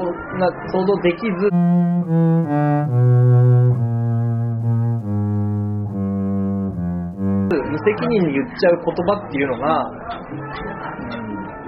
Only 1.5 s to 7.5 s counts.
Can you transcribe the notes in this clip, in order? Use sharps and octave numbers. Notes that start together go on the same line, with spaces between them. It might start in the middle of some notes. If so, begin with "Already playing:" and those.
Already playing: F3
E3
D3
B2
A#2
A#2
G#2
G2
F2
G2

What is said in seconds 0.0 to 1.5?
な想像できず